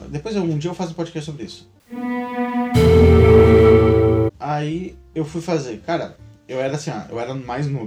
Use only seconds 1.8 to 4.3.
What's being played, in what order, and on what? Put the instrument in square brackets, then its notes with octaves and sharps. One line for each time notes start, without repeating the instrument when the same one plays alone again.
[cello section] B3
[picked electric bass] E2 B2 [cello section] A#3 G4 [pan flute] A4
[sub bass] A2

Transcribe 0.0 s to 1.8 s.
Depois um dia eu faço um podcast sobre isso.